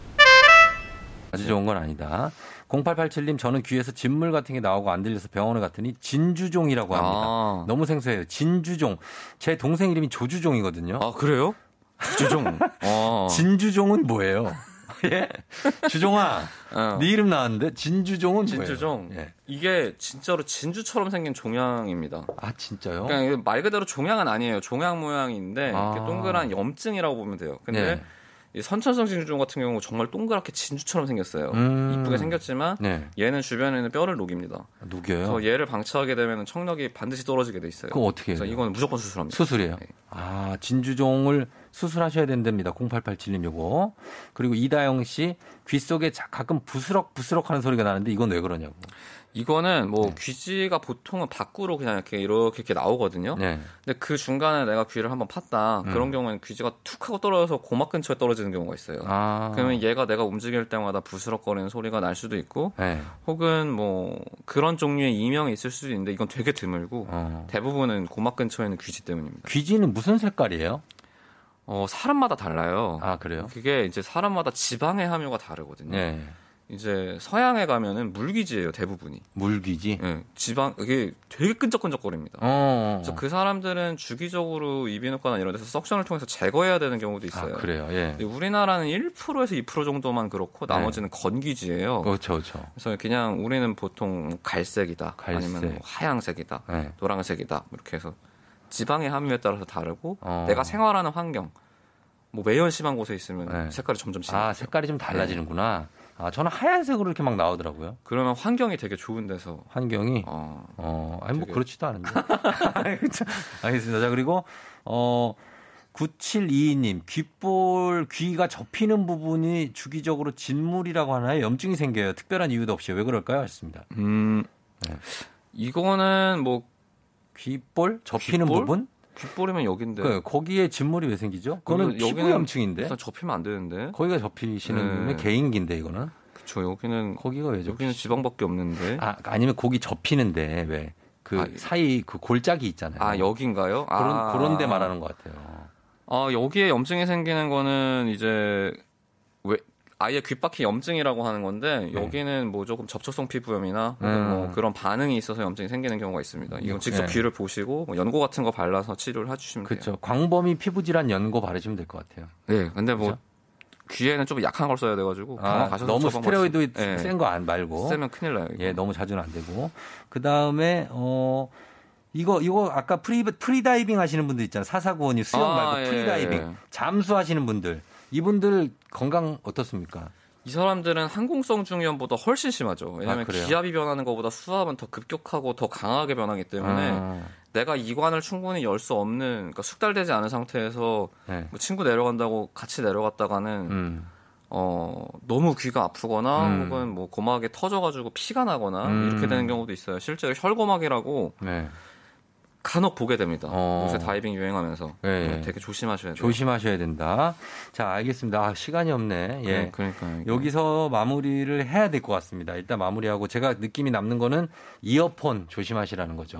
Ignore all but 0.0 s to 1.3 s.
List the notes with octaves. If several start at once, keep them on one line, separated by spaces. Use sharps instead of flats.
D5
C5
D5
E5